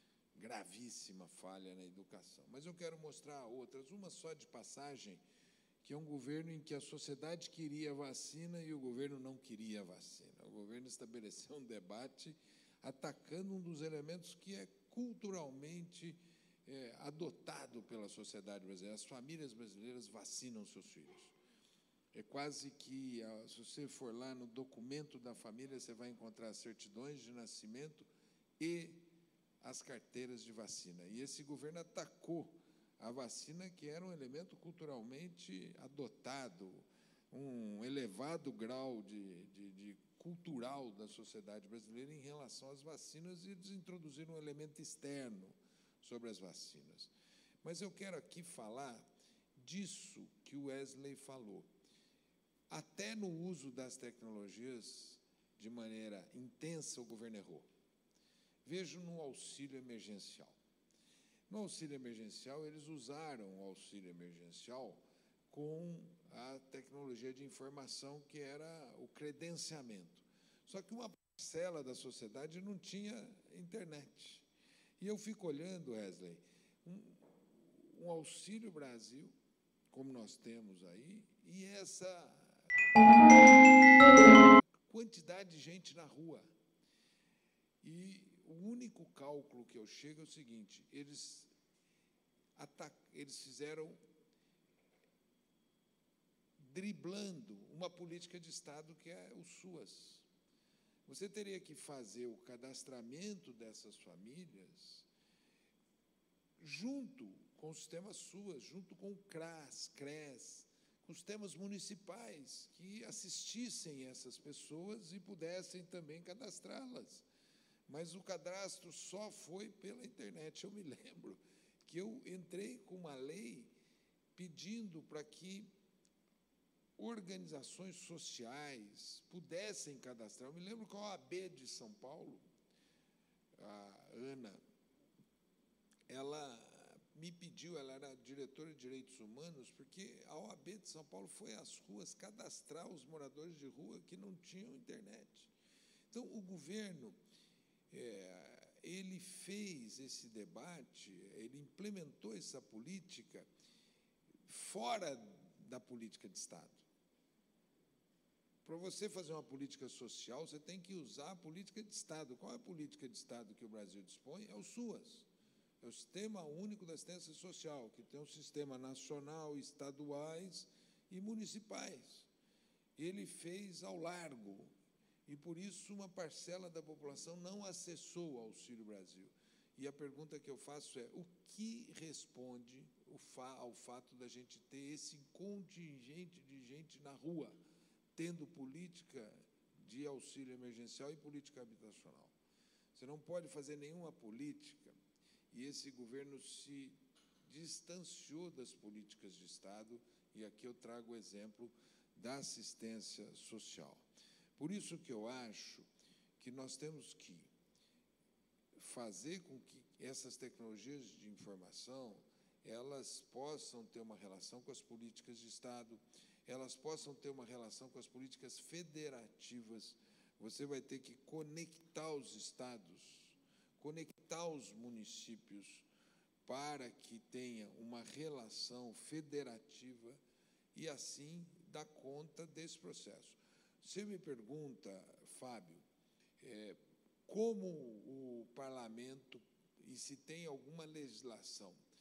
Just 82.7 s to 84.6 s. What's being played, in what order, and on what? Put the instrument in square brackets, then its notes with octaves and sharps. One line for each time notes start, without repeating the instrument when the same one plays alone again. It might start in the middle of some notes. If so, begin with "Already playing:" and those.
Already playing: [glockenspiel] B6
D#7
[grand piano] A3 [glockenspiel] G#5
[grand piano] A#3
[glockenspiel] G#5
[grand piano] D#4
[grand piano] C4 [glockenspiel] C7
[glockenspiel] C7
E7
B6
[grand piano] C#4 [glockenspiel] E6
[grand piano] C4
[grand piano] G#3 [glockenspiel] C7
[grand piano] A3
[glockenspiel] C6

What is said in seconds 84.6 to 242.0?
quantidade de gente na rua. E o único cálculo que eu chego é o seguinte: eles, eles fizeram driblando uma política de Estado que é o SUAS. Você teria que fazer o cadastramento dessas famílias junto com o sistema SUAS, junto com o CRAS, CRES, os temas municipais que assistissem essas pessoas e pudessem também cadastrá-las mas o cadastro só foi pela internet. Eu me lembro que eu entrei com uma lei pedindo para que organizações sociais pudessem cadastrar. Eu me lembro que a OAB de São Paulo, a Ana, ela me pediu, ela era diretora de direitos humanos, porque a OAB de São Paulo foi às ruas cadastrar os moradores de rua que não tinham internet. Então, o governo, é, ele fez esse debate, ele implementou essa política fora da política de Estado. Para você fazer uma política social, você tem que usar a política de Estado. Qual é a política de Estado que o Brasil dispõe? É o SUAS. É o Sistema Único da Assistência Social, que tem um sistema nacional, estaduais e municipais. Ele fez ao largo, e por isso uma parcela da população não acessou o Auxílio Brasil. E a pergunta que eu faço é: o que responde ao fato da gente ter esse contingente de gente na rua? tendo política de auxílio emergencial e política habitacional. Você não pode fazer nenhuma política, e esse governo se distanciou das políticas de Estado, e aqui eu trago o exemplo da assistência social. Por isso que eu acho que nós temos que fazer com que essas tecnologias de informação elas possam ter uma relação com as políticas de Estado, elas possam ter uma relação com as políticas federativas. Você vai ter que conectar os estados, conectar os municípios, para que tenha uma relação federativa e assim dar conta desse processo. Você me pergunta, Fábio, é, como o parlamento e se tem alguma legislação.